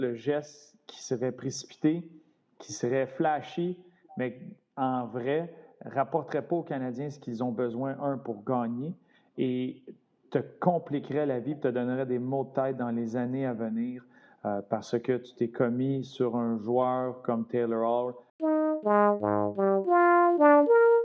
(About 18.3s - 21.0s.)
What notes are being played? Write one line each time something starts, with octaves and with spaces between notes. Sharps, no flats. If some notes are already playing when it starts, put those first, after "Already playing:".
D#4
G#3
G#2
G3
F4
D4
A#4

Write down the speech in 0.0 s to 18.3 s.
le geste qui serait précipité, qui serait flashy, mais en vrai, rapporterait pas aux Canadiens ce qu'ils ont besoin, un, pour gagner et te compliquerait la vie, te donnerait des maux de tête dans les années à venir euh, parce que tu t'es commis sur un joueur comme Taylor Hall